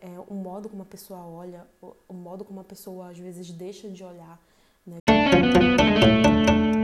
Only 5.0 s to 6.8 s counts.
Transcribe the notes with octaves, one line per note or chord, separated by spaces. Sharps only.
A3 D4
C#4
F3
B3
F3
B3
A3 D4
G#3
A3
A2
D4
D4